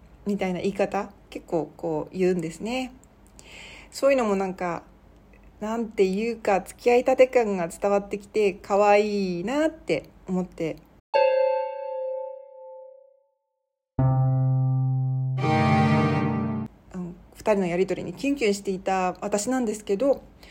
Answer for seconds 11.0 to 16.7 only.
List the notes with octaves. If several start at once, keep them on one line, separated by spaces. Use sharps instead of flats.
C5 C#5 A5
C3
G2 D3 D#3 A3 G4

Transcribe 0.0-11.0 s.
みたいな言い方結構こう言うんですねそういうのもなんかなんていうか付き合いたて感が伝わってきて可愛いなって思って